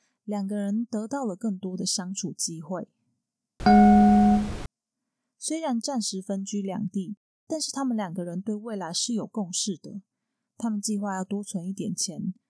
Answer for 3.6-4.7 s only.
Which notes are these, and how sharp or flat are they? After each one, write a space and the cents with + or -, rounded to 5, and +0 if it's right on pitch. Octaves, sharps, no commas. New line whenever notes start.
G#3 +0 F#5 -20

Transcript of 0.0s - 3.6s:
两个人得到了更多的相处机会。